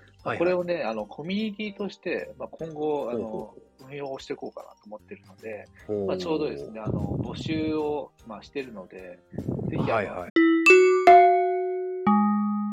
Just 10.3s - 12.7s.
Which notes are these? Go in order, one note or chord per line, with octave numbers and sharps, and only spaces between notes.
E4
F#4 D6 E7
F#4 F5
G#3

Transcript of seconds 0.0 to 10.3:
はい。これをね、あの、コミュニティとして、まあ、今後、あの、運用していこうかなと思ってるので、ほまあ、ちょうどですね、あの、募集を、まあ、してるので、ぜひ、あの、はいはいはい。